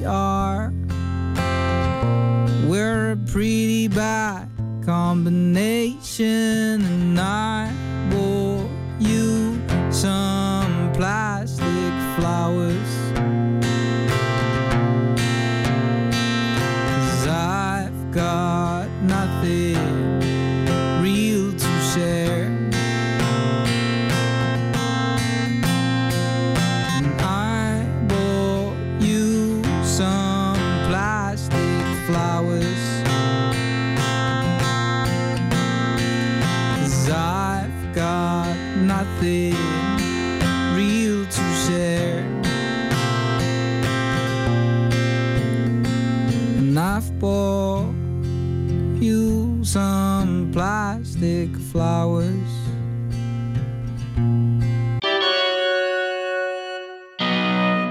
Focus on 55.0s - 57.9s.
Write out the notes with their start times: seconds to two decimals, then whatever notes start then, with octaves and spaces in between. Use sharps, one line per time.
55.04 E4 G4 D5
55.22 F#4 C#5 F#6
57.20 F#3 B3 D#5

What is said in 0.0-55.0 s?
are. We're a pretty bad combination, and I bought you some plastic flowers. Flowers.